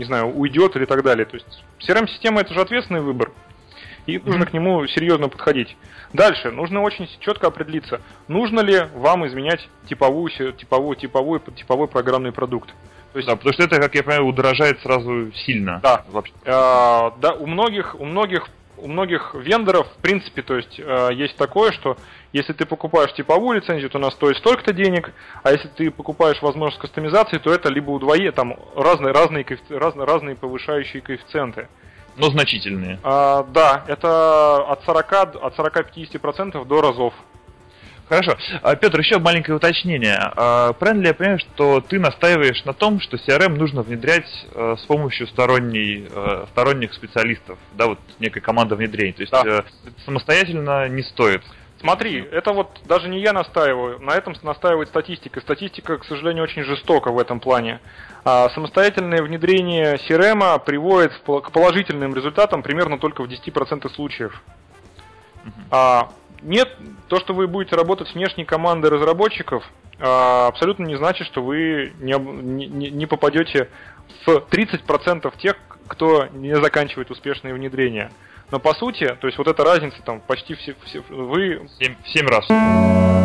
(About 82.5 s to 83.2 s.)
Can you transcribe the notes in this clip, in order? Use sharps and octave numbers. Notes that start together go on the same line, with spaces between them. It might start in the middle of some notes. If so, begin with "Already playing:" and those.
Already playing: A3
F#2